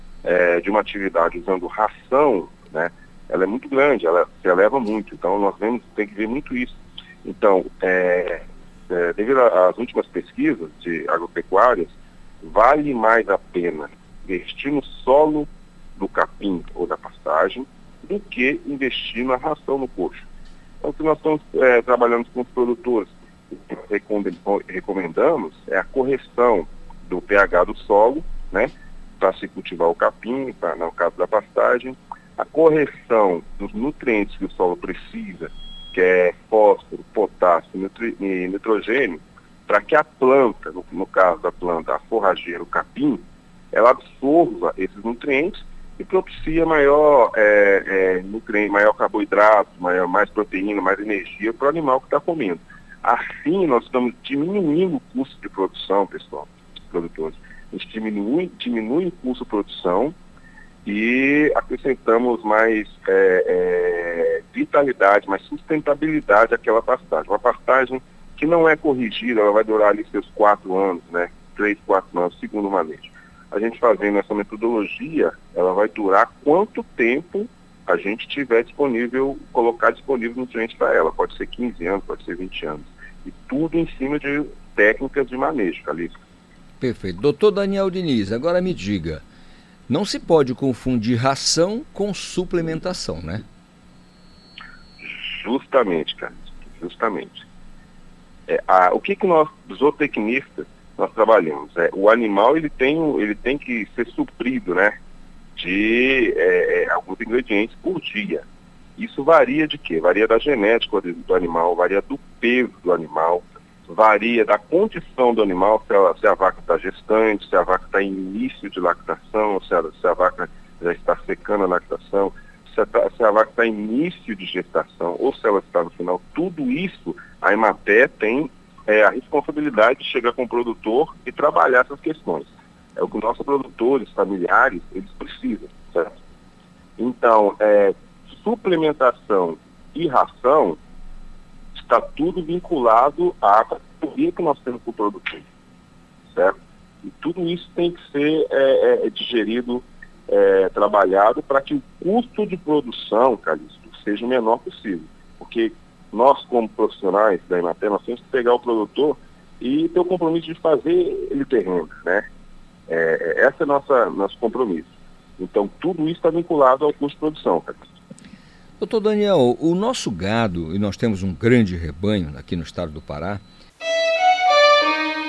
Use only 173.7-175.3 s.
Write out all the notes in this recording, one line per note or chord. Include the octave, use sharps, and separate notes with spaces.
E5
F#5
D5
D#4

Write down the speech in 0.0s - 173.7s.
é, de uma atividade usando ração, né, ela é muito grande, ela se eleva muito. Então nós vemos, tem que ver muito isso. Então, é, é, devido às últimas pesquisas de agropecuárias, vale mais a pena investir no solo do capim ou da pastagem do que investir na ração no coxo. Então, o que nós estamos é, trabalhando com os produtores, recomendamos é a correção do pH do solo, né? Para se cultivar o capim, pra, no caso da pastagem, a correção dos nutrientes que o solo precisa, que é fósforo, potássio e nitrogênio, para que a planta, no, no, caso da planta, a forrageira, o capim, ela absorva esses nutrientes e propicia maior é, é, nutriente, maior carboidrato, maior, mais proteína, mais energia para o animal que está comendo. Assim, nós estamos diminuindo o custo de produção, pessoal, produtores a gente diminui, diminui o custo de produção e acrescentamos mais é, é, vitalidade, mais sustentabilidade àquela pastagem. Uma pastagem que não é corrigida, ela vai durar ali seus quatro anos, né? Três, quatro anos, segundo manejo. A gente fazendo essa metodologia, ela vai durar quanto tempo a gente tiver disponível, colocar disponível nutrientes para ela. Pode ser 15 anos, pode ser 20 anos. E tudo em cima de técnicas de manejo, Calixto. Perfeito. Doutor Daniel Diniz, agora me diga, não se pode confundir ração com suplementação, né? Justamente, cara, justamente. É, a, o que, que nós, zootecnistas, nós trabalhamos? É, o animal ele tem, ele tem que ser suprido, né? De é, é alguns ingredientes por dia. Isso varia de quê? Varia da genética do animal, varia do peso do animal, varia da condição do animal, se a, se a vaca está gestante, se a vaca está em início de lactação, se a, se a vaca já está secando a lactação, se a, se a vaca está em início de gestação ou se ela está no final. Tudo isso a Ematé tem é, a responsabilidade de chegar com o produtor e trabalhar essas questões. É o que nossos produtores familiares, eles precisam, certo? Então, é, suplementação e ração está tudo vinculado à categoria que nós temos para o produtor, certo? E tudo isso tem que ser é, é, digerido, é, trabalhado para que o custo de produção, Calixto, seja o menor possível. Porque nós, como profissionais da Emater, nós temos que pegar o produtor e ter o compromisso de fazer ele ter renda, né? É, é esse é nossa nosso compromisso. Então, tudo isso está vinculado ao custo de produção, Calixto. Doutor Daniel, o nosso gado, e nós temos um grande rebanho aqui no estado do Pará,